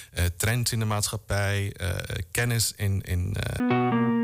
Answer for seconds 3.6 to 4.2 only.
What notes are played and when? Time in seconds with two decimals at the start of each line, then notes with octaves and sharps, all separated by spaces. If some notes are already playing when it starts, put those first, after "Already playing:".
Already playing: B3
3.71 B2 F#4
3.92 A#3